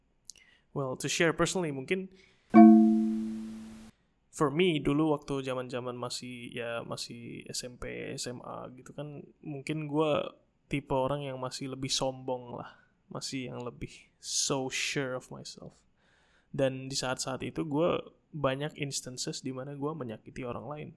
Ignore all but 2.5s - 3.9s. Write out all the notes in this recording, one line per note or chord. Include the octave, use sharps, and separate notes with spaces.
A3 E4 F5